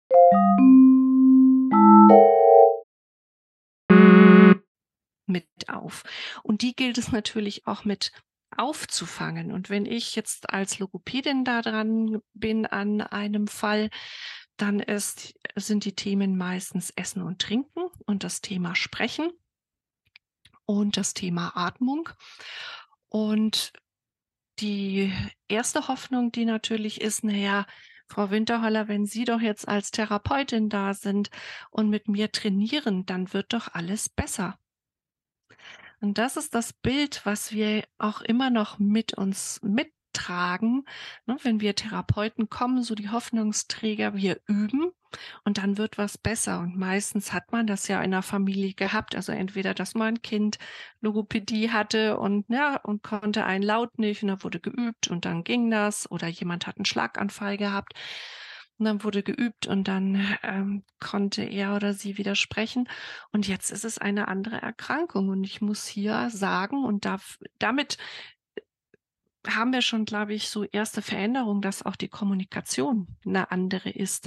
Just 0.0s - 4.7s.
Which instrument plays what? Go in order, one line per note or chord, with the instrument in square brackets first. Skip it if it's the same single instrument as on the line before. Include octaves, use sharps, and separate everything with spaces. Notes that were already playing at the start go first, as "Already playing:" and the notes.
[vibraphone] C5 F5
G3 F5 D#6
C4
G#3 E4 A5 E6
A4 A#4 C#5 E5 F#5 G5
[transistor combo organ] F#3 G#3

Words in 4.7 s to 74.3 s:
mit auf. Und die gilt es natürlich auch mit aufzufangen. Und wenn ich jetzt als Logopädin da dran bin an einem Fall, dann ist, sind die Themen meistens Essen und Trinken und das Thema Sprechen und das Thema Atmung. Und die erste Hoffnung, die natürlich ist, naja, Frau Winterholler, wenn Sie doch jetzt als Therapeutin da sind und mit mir trainieren, dann wird doch alles besser. Und das ist das Bild, was wir auch immer noch mit uns mittragen. Ne, wenn wir Therapeuten kommen, so die Hoffnungsträger, wir üben und dann wird was besser. Und meistens hat man das ja in der Familie gehabt. Also entweder, dass man ein Kind Logopädie hatte und, ja, und konnte einen Laut nicht und dann wurde geübt und dann ging das. Oder jemand hat einen Schlaganfall gehabt. Und dann wurde geübt und dann ähm, konnte er oder sie widersprechen. Und jetzt ist es eine andere Erkrankung. Und ich muss hier sagen, und darf, damit haben wir schon, glaube ich, so erste Veränderungen, dass auch die Kommunikation eine andere ist,